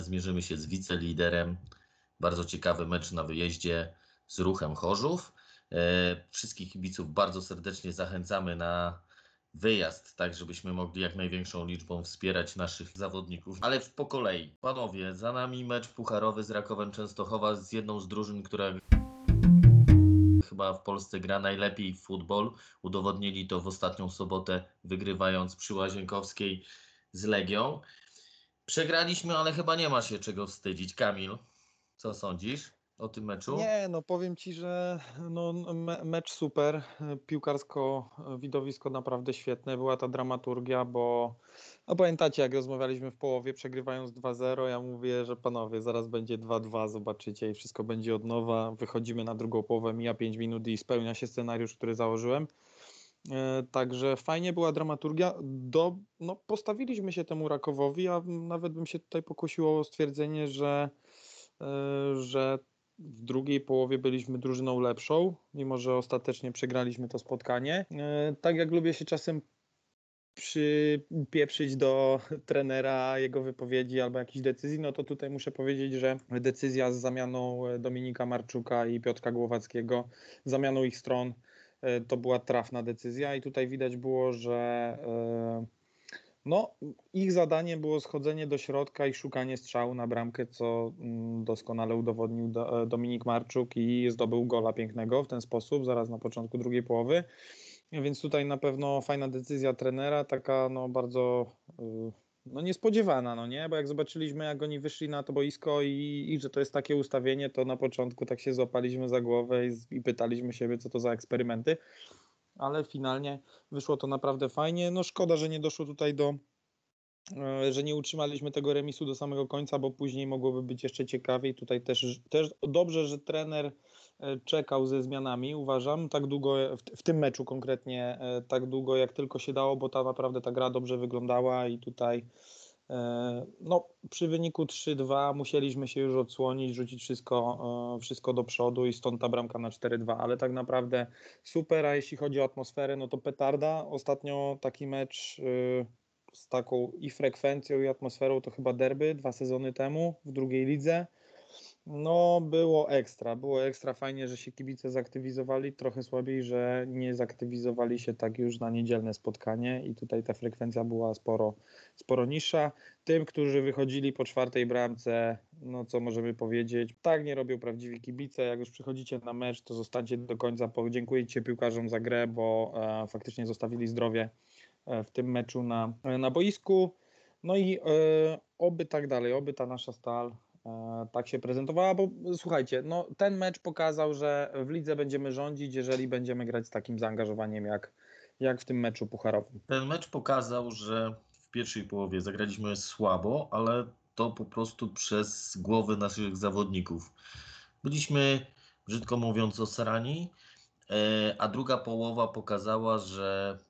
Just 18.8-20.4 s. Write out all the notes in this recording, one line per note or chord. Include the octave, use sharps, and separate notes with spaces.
C4
A1
F3
A#2 D#3
F#2 D#4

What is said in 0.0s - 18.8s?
zmierzymy się z wiceliderem. Bardzo ciekawy mecz na wyjeździe z ruchem Chorzów. E, wszystkich kibiców bardzo serdecznie zachęcamy na wyjazd, tak żebyśmy mogli jak największą liczbą wspierać naszych zawodników. Ale po kolei. Panowie, za nami mecz pucharowy z Rakowem Częstochowa z jedną z drużyn, która